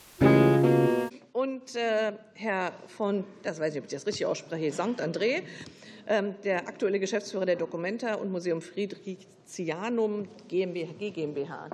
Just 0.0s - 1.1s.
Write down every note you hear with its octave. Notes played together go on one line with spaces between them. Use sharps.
A1 C#3 G#3 F4
B2 A#3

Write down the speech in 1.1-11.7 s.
Und äh, Herr von, das weiß ich, ob ich das richtig ausspreche, St. André, ähm, der aktuelle Geschäftsführer der Documenta und Museum Friedrichianum GmbH, GmbH.